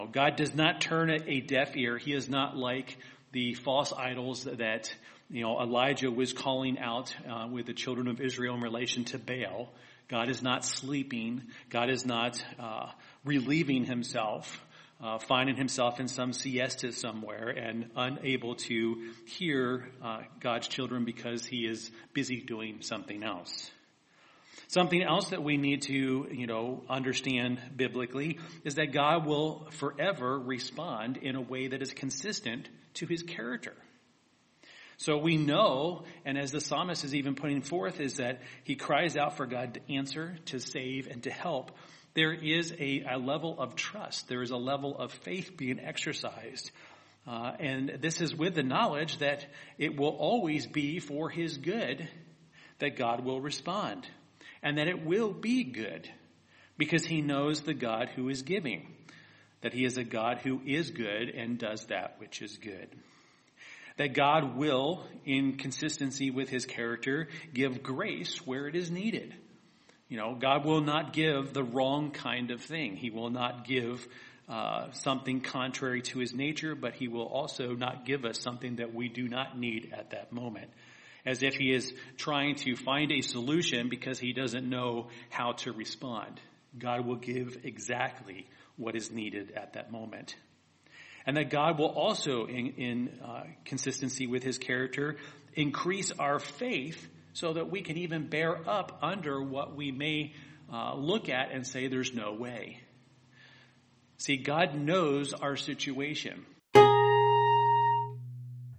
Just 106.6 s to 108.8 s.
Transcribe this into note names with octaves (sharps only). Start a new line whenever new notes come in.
B2 G#4 D#5 A#5